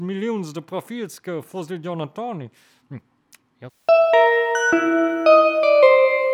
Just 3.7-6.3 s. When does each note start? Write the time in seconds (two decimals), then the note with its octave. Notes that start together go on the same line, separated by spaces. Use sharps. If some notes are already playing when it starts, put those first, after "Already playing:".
3.89 E5
4.13 A#4
4.55 F#6
4.73 E4
5.26 D#5
5.63 D5
5.83 C5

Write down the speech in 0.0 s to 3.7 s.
milions de profils che fos il John Antoni. Hm. Ja,